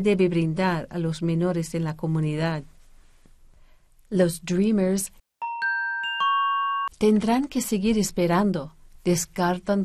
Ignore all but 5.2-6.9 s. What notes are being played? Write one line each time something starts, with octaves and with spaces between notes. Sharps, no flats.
A#5
G6
F7
C#6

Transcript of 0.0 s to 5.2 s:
debe brindar a los menores en la comunidad. Los Dreamers